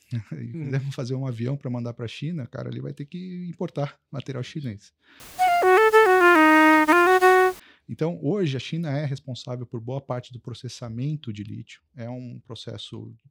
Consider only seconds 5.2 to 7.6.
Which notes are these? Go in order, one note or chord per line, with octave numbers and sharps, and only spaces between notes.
F#5
F5
F#4
A4
A4
F#4
F4
D#4
D#4
F4
F#4
F#4